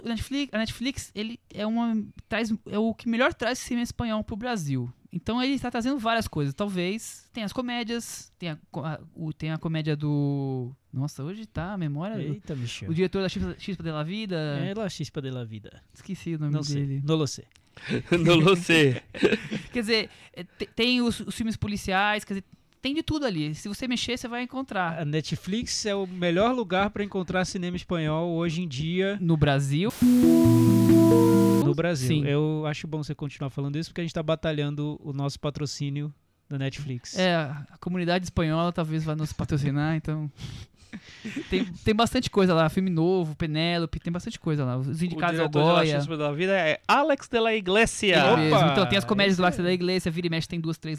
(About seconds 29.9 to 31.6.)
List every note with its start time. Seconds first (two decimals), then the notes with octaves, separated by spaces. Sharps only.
30.02 B3
30.23 E4
30.45 A#2
30.67 G3
30.89 E4
31.11 A#4
31.33 G3